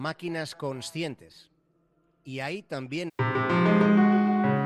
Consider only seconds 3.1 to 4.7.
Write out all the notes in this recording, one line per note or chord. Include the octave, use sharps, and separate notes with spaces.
C3
C3
F3
G#3
G#3
F#4
F#4
F#4
C#3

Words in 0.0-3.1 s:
máquinas conscientes. Y ahí también